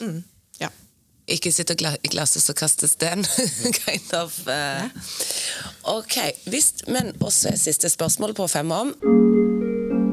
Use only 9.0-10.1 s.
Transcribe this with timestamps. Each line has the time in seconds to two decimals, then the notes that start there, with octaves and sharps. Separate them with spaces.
9.02 G3 A#3 C#4 G#4
9.32 G#4
9.61 A#4
9.90 G3 A#3 C#4 C5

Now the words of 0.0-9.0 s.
Mm, ja. Ikke sitte og gla- i glasset og kaste sten. kind of. Uh. Ok, hvis, men også siste spørsmål på fem om.